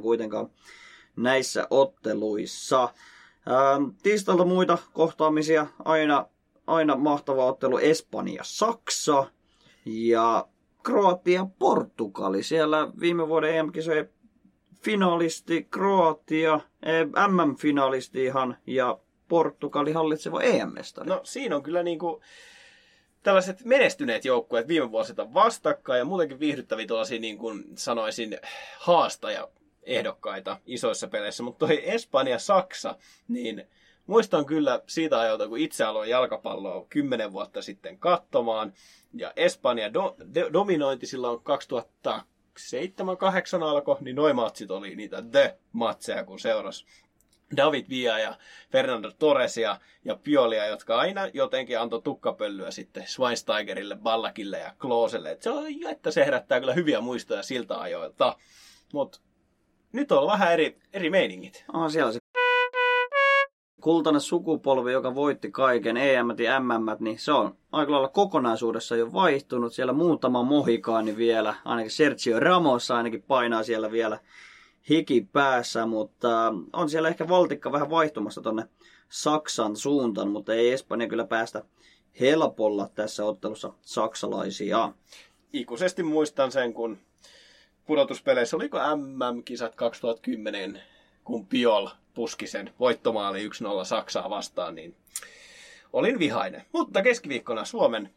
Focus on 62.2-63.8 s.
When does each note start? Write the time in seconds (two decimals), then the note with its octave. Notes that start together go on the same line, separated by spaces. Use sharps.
62.36 B4
62.75 B4
63.14 C#5